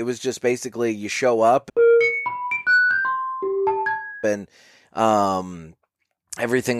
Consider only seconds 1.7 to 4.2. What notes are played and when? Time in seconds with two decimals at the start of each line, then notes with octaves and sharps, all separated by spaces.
1.77 A#4
2.01 C#7
2.26 B5
2.51 D7
2.67 F#6
2.91 G6
3.05 C6
3.42 G4
3.67 A5
3.86 G#6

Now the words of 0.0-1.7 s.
was just basically you show up